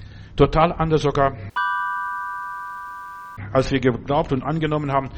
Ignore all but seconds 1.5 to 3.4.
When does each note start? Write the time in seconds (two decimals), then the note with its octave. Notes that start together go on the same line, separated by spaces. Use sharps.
1.56 B5 D6 F#6 G6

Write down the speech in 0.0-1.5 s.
Total anders sogar,